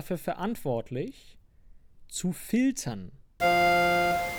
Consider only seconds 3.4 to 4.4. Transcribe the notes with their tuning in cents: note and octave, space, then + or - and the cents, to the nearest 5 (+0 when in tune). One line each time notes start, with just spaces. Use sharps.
F3 +0 F5 +0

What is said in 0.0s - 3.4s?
dafür verantwortlich, zu filtern,